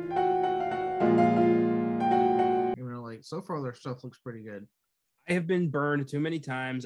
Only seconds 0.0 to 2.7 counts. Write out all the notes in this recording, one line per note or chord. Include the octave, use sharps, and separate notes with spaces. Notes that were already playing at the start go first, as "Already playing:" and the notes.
Already playing: E3 F4 F5
G5
F#4 F#5
F#4 F#5
F5
F#4 F#5
A#2 F3 G#3 F4 F5
F4 F5
F4 F5
G5
F#4 F#5
F#4 F#5